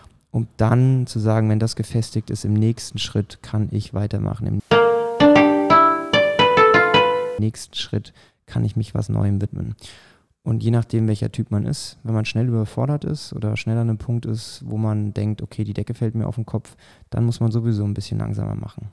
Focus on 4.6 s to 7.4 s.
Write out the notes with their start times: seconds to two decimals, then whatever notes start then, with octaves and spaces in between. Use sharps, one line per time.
4.71 A#3
5.20 D4
5.35 G4
5.70 E4
6.13 D5
6.39 B4
6.57 A4
6.74 F4
6.94 B4